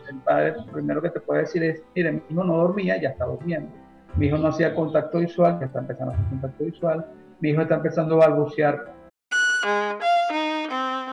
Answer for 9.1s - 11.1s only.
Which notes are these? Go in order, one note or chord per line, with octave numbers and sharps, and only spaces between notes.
F#6
G#3
F5
D#4
C4